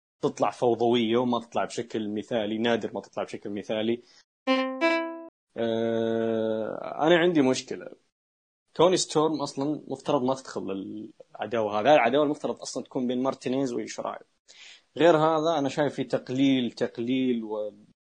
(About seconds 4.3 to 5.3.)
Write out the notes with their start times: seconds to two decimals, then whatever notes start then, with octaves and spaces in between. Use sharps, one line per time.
4.47 C4
4.81 E4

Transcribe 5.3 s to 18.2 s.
آه أنا عندي مشكلة. توني ستورم أصلا مفترض ما تدخل العداوة هذه العداوة المفترض أصلا تكون بين مارتينيز ويو شيراي غير هذا أنا شايف في تقليل تقليل و